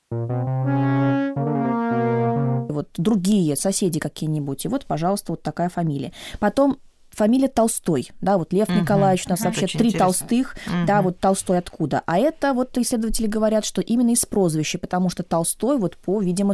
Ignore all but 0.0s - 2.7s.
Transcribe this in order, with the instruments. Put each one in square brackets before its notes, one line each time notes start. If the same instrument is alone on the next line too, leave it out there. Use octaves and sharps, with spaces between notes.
[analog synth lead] A#2
[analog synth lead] B2 [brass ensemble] C4
[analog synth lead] C3
[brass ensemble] C#4
[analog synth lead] C#3 [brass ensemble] A#3
[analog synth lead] D3
C#3
C3
B2
C#3
C3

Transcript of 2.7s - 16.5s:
вот другие соседи какие-нибудь, и вот, пожалуйста, вот такая фамилия. Потом фамилия Толстой, да, вот Лев угу. Николаевич, у нас вообще три интересно. Толстых, угу. да, вот Толстой откуда. А это вот исследователи говорят, что именно из прозвища, потому что Толстой вот по, видимо,